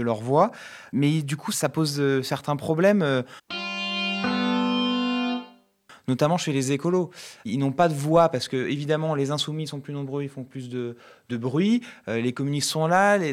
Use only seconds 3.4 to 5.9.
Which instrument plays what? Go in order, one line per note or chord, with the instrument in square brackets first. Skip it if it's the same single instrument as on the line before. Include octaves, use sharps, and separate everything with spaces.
[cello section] G3 [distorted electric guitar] F4
[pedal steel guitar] B3 A4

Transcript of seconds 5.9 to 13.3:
notamment chez les écolos. Ils n'ont pas de voix parce que, évidemment, les insoumis sont plus nombreux, ils font plus de, bruit. Euh, les communistes sont là.